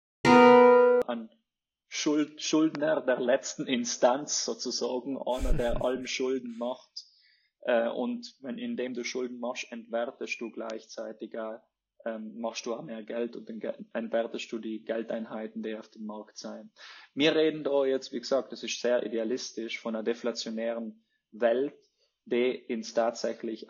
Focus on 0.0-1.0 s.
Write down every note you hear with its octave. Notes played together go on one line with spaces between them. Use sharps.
B3 A#4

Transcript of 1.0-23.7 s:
an Schuld, Schuldner der letzten Instanz sozusagen, einer, der allem Schulden macht. Äh, und wenn indem du Schulden machst, entwertest du gleichzeitig auch, ähm, machst du auch mehr Geld und entwertest du die Geldeinheiten, die auf dem Markt sein. Wir reden da jetzt, wie gesagt, das ist sehr idealistisch von einer deflationären Welt, die ins tatsächlich